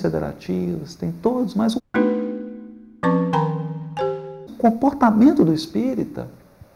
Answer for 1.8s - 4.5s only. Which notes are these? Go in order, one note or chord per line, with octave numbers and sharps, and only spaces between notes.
A3 B3 D4 D#4 F#4 B4
F3 C4 C#4 B4 C#6
D#3 A#4 G5 G#5 A#5 B5
G4 C5 G#5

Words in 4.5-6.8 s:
comportamento do espírita